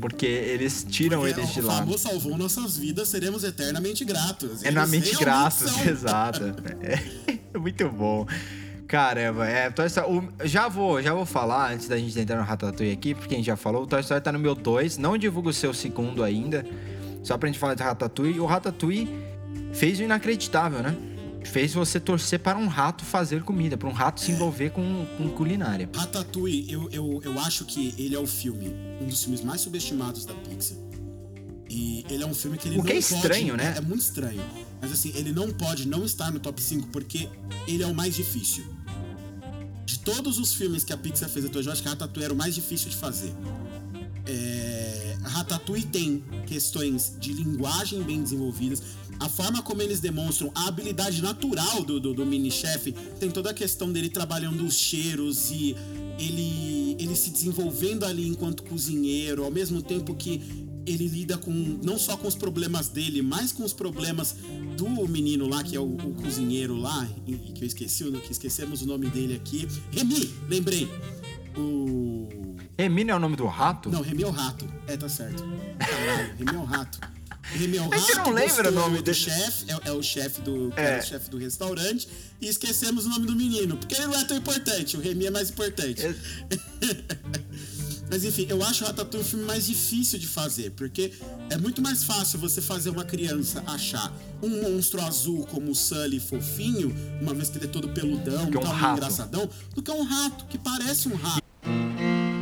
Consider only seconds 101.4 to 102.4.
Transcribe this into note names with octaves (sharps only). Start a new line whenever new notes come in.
A#2 E3
F3 A#3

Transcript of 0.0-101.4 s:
Porque eles tiram Porque eles de o lá. famoso salvou nossas vidas, seremos eternamente gratos. Eternamente gratos, exato. É, muito bom. Caramba, é, Toy Story, o- já vou, já vou falar antes da gente entrar no Ratatouille aqui, porque a gente já falou, o Toy Story tá no meu 2, não divulgo o seu segundo ainda, só pra gente falar de Ratatouille. O Ratatouille fez o inacreditável, né? Fez você torcer para um rato fazer comida, para um rato se envolver com, com culinária. Ratatouille, eu, eu, eu acho que ele é o filme, um dos filmes mais subestimados da Pixar. E ele é um filme que ele O que não é estranho, pode, né? É, é muito estranho. Mas assim, ele não pode não estar no top 5 porque ele é o mais difícil. De todos os filmes que a Pixar fez até hoje, eu acho que Ratatouille era o mais difícil de fazer. É, Ratatouille tem questões de linguagem bem desenvolvidas. A forma como eles demonstram a habilidade natural do, do, do mini-chefe tem toda a questão dele trabalhando os cheiros e ele, ele se desenvolvendo ali enquanto cozinheiro, ao mesmo tempo que ele lida com não só com os problemas dele, mas com os problemas do menino lá, que é o, o cozinheiro lá, e, que eu esqueci, o- que esquecemos o nome dele aqui. Remy, lembrei. O. Emílio é o nome do rato? Não, Remy é o rato. É, tá certo. Caralho, Remy é o rato. Remy é o É rato. que eu não gostou o nome do chefe, é, é o chefe do, É. chefe do restaurante, e esquecemos o nome do menino, porque ele não é tão importante, o Remy é mais importante. Mas enfim, eu acho o Ratatouille o filme mais difícil de fazer, porque é muito mais fácil você fazer uma criança achar um monstro azul como o Sully fofinho, uma vez que ele é todo peludão, Que é um tal, engraçadão, do que um rato, que parece um rato.